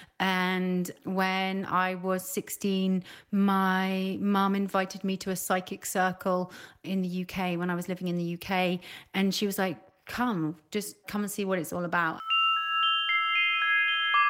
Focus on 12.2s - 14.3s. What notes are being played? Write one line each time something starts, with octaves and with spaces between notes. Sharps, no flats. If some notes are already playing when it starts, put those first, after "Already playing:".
Already playing: E6
F7
G#6
G7
C7
D#7
G#6
G7
D6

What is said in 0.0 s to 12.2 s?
and when i was 16 my mum invited me to a psychic circle in the uk when i was living in the uk and she was like come, just come and see what it's all about.